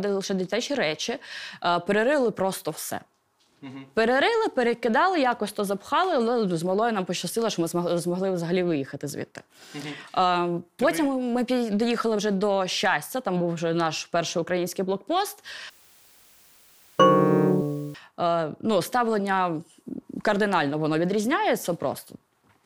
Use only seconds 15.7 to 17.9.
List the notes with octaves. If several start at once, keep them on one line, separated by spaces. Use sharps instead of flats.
D3 D#3 F#3 C5 C#6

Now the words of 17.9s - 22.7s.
Е, Ну, ставлення кардинально воно відрізняється просто.